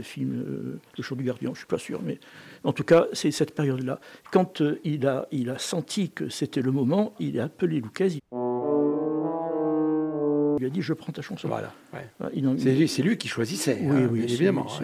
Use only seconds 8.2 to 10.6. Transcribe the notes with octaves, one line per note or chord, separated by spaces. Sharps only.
B2
D3
D#3
E3
D#3
D3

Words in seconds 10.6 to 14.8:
lui a dit Je prends ta chanson. Voilà. C'est lui, qui choisissait. Oui, hein, oui, évidemment. C'est